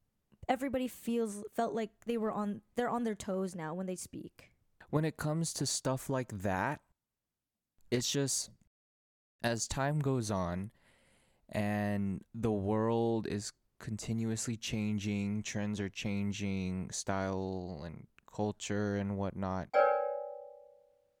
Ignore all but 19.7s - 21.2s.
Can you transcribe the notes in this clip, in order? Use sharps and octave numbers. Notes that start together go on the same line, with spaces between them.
A#4 B4 C#5 D5 G5 G#5